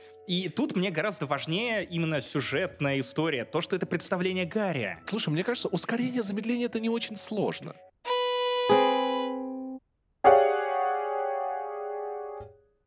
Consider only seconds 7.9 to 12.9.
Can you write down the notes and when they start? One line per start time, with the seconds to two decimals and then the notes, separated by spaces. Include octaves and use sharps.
8.05 B4
8.69 C4 G#4
10.24 G4 G#4 C#5 D5 F5 F#5